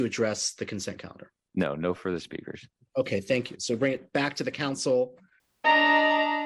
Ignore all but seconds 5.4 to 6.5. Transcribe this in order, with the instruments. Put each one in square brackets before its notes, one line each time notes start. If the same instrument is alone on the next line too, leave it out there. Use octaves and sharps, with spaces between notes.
[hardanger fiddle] D4 [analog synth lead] D#5 [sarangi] A#5